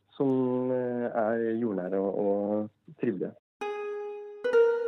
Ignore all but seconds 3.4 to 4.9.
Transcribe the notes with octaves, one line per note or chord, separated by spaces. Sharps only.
G#4
B4
A#4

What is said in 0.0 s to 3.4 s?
som eh, er jordnære og, og trivelige.